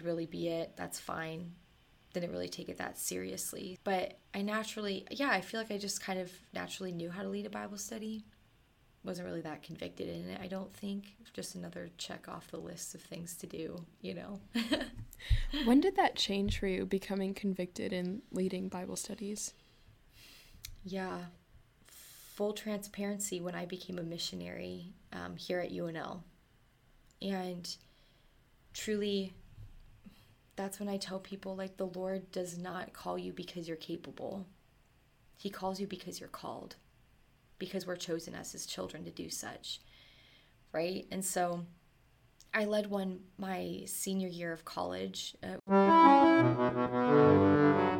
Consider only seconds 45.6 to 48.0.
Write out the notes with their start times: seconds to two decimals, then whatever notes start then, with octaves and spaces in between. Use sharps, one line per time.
45.70 G3
45.87 E4
46.04 C#4
46.21 E4
46.38 B2
46.55 B2
46.72 B2
46.89 B2
47.07 D3
47.23 G2
47.40 D3
47.58 G2
47.75 F#3